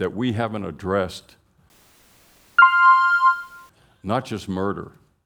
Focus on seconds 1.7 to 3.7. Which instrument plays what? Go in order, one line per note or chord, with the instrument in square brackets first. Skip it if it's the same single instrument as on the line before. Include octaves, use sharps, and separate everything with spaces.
[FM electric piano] C6 F6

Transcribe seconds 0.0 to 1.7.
that we haven't addressed